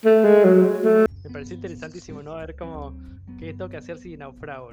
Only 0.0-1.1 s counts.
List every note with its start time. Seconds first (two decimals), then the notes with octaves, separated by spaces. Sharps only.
0.05 A3
0.24 G#3
0.44 F#3
0.84 A3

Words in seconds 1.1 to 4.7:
me pareció interesantísimo, ¿no? A ver cómo, qué tengo que hacer si naufrago,